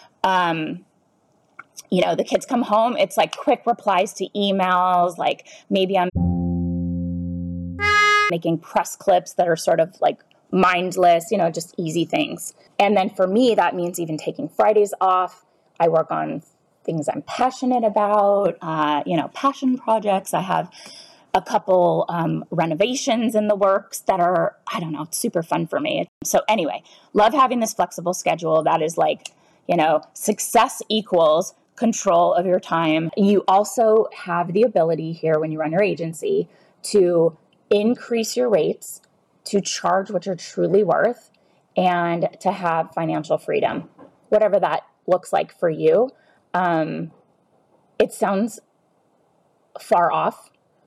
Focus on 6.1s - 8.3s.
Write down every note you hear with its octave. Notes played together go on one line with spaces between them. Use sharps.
F2 F3 C4
G#4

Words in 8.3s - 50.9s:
making press clips that are sort of like mindless, you know, just easy things. And then for me, that means even taking Fridays off. I work on things I'm passionate about, uh, you know, passion projects. I have a couple um, renovations in the works that are, I don't know, super fun for me. So, anyway, love having this flexible schedule that is like, you know, success equals control of your time. You also have the ability here when you run your agency to increase your rates, to charge what you're truly worth, and to have financial freedom, whatever that looks like for you. Um, it sounds far off,